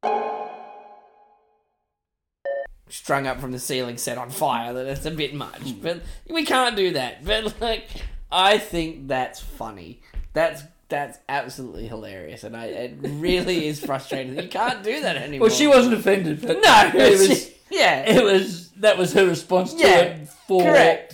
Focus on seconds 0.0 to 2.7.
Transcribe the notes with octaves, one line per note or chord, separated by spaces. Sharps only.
A4 F#5 G#5
C#5